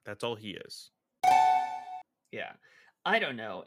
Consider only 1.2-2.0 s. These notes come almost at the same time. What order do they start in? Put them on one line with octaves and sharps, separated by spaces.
F#5 G5 A5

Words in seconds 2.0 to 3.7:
Yeah. I don't know.